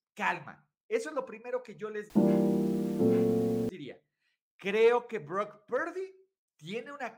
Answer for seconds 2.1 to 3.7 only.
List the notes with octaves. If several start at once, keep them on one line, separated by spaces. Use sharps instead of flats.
E3 G3 A#3 D4 F4
A#2 F#3 A3 C4 F4